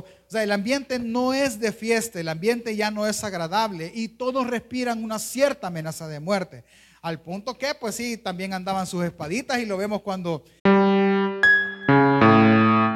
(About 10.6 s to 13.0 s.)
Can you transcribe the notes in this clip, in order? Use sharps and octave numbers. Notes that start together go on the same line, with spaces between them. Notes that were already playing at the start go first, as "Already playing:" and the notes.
G3
G#6
C#3
A2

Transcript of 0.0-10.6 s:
O sea, el ambiente no es de fiesta, el ambiente ya no es agradable y todos respiran una cierta amenaza de muerte. Al punto que, pues sí, también andaban sus espaditas y lo vemos cuando,